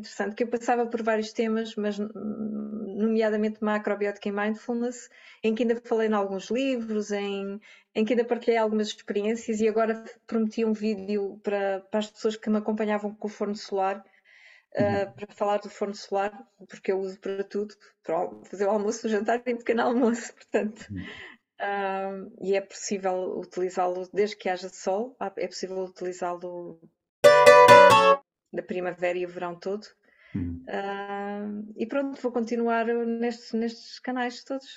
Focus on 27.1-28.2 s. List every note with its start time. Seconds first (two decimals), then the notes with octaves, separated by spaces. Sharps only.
27.24 D3 B4 D5
27.46 B4 D5
27.68 F#3 C#4 B4 D5
27.90 A4 C#5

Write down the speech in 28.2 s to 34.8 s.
na primavera e o verão todo. Uh, e pronto, vou continuar nestes, nestes canais todos.